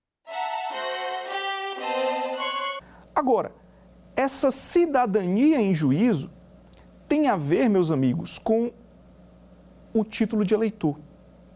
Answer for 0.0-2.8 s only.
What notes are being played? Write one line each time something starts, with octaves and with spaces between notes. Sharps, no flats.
E5 F#5 A5 A#5
A3 F#4 C5 F#5 G6 A#6
G4
B3 C4 C5 D#5 A5
C#5 C6 C#6 F#6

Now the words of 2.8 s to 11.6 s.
Agora, essa cidadania em juízo tem a ver, meus amigos, com o título de eleitor.